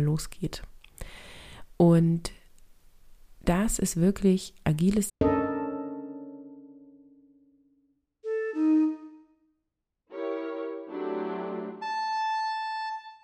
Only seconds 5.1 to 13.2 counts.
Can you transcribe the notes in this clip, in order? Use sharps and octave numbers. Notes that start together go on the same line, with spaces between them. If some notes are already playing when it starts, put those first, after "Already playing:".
C#4 D4 A4 A#4 C#5 D#5
A4
D#4
E4 G4 A#4 C#5
F#3 A3 C4 D4 E4 G4
A5